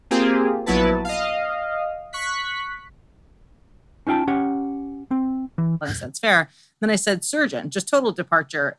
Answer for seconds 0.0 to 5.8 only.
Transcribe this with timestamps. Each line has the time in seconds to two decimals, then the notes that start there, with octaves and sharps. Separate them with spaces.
0.11 A#3 C4 F4 G4 G#4
0.66 A#1 F#3 B3 E4 B4 A5
1.05 D#5 F5
2.13 C#6 F#6 B6
4.07 C#4 D#4 F4 G5 A5
4.27 C#4 G4 F#5
5.11 C4
5.58 E3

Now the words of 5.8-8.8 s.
And I said, It's fair. And then I said, Surgeon, just total departure.